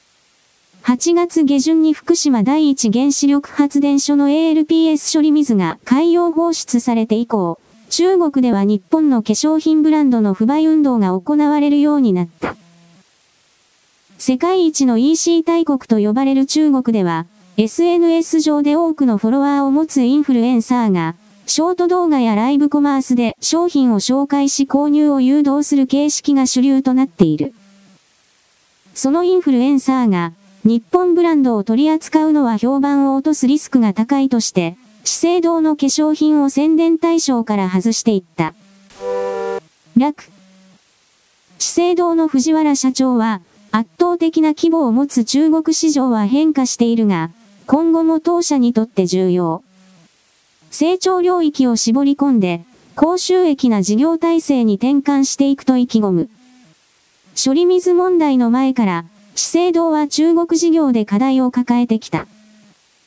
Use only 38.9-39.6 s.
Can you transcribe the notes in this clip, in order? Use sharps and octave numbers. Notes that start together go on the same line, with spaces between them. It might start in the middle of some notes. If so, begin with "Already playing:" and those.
G3 B4
A#4